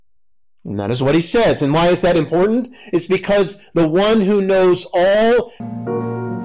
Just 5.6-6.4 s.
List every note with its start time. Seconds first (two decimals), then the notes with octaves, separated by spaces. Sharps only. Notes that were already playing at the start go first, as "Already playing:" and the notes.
Already playing: A#2 F3 G#3
5.86 A#2 G#3 F#4 A#4
6.28 A#2 F#3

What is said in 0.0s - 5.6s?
And that is what he says. And why is that important? It's because the one who knows all